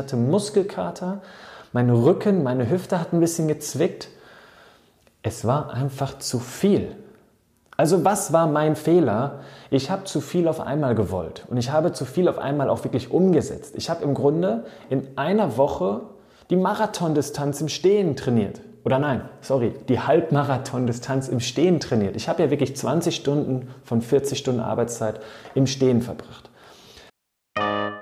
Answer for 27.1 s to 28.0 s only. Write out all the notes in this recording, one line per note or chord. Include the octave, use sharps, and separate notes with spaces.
G#2 D5 D#5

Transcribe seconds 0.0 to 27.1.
hatte Muskelkater, mein Rücken, meine Hüfte hat ein bisschen gezwickt. Es war einfach zu viel. Also was war mein Fehler? Ich habe zu viel auf einmal gewollt und ich habe zu viel auf einmal auch wirklich umgesetzt. Ich habe im Grunde in einer Woche die Marathondistanz im Stehen trainiert. Oder nein, sorry, die Halbmarathondistanz im Stehen trainiert. Ich habe ja wirklich 20 Stunden von 40 Stunden Arbeitszeit im Stehen verbracht.